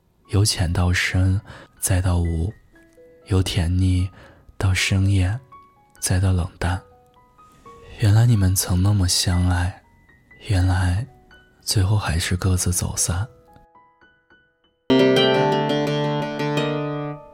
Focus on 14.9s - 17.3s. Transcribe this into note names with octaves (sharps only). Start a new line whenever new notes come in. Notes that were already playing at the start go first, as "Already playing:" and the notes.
Already playing: C3 A#3
G3
A3 G5
D3
A3
D3
D3
A3
D3
D3
A#3 D#5